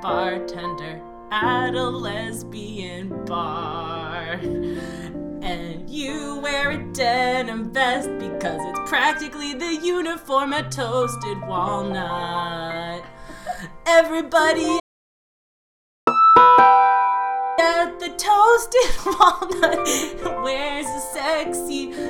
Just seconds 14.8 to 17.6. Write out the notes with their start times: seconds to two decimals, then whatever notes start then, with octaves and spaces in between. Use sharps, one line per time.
16.07 E6
16.36 B4
16.58 G5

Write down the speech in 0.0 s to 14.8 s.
bartender at a lesbian bar. And you wear a denim vest because it's practically the uniform at Toasted Walnut. Everybody